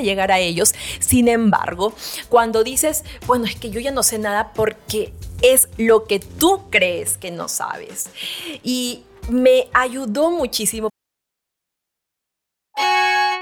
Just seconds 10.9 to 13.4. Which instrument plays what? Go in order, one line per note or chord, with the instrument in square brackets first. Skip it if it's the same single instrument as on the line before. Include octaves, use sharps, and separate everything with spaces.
[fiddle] F#4 C#6 [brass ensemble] G#5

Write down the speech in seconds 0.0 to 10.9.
a llegar a ellos. Sin embargo, cuando dices, bueno, es que yo ya no sé nada porque es lo que tú crees que no sabes. Y me ayudó muchísimo